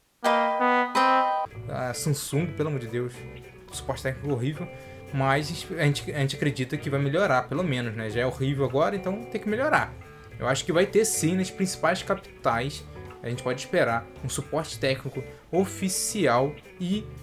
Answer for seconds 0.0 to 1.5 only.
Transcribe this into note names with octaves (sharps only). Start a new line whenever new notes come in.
A#3 B4 D#5 G5
B3
C4 B4 D#5 G5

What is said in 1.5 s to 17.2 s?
A Samsung, pelo amor de Deus, suporte técnico horrível. Mas a gente, a gente acredita que vai melhorar, pelo menos, né? Já é horrível agora, então tem que melhorar. Eu acho que vai ter sim nas principais capitais a gente pode esperar um suporte técnico oficial e